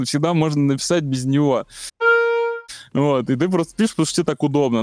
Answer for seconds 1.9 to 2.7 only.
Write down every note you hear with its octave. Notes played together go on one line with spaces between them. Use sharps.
A#4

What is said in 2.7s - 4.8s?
Вот. И ты просто пишешь, потому что тебе так удобно.